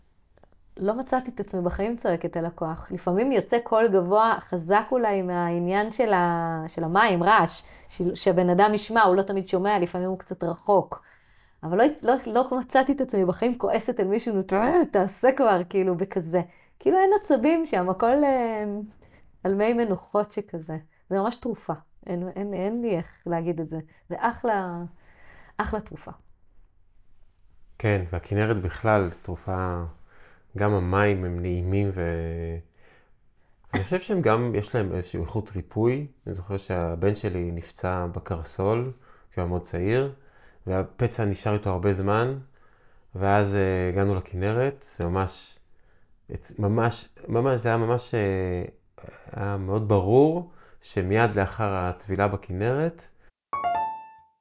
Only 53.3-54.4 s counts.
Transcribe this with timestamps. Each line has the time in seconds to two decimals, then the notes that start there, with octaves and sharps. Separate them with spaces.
53.53 C#6
53.64 F5
53.75 A5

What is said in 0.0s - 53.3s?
לא מצאתי את עצמי בחיים צועקת על הכוח. לפעמים יוצא קול גבוה, חזק אולי מהעניין של, ה... של המים, רעש, שהבן אדם ישמע, הוא לא תמיד שומע, לפעמים הוא קצת רחוק. אבל לא, לא, לא מצאתי את עצמי בחיים כועסת על מישהו, תעשה כבר, כאילו, בכזה. כאילו אין עצבים שם, הכל אה, על מי מנוחות שכזה. זה ממש תרופה, אין, אין, אין לי איך להגיד את זה. זה אחלה, אחלה תרופה. כן, והכנרת בכלל תרופה גם המים הם נעימים ו... אני חושב שהם גם, יש להם איזושהי איכות ריפוי. אני זוכר שהבן שלי נפצע בקרסול, כשהוא היה מאוד צעיר, והפצע נשאר איתו הרבה זמן, ואז uh, הגענו לכנרת, וממש, את, ממש, ממש, זה היה ממש, uh, היה מאוד ברור שמיד לאחר הטבילה בכנרת,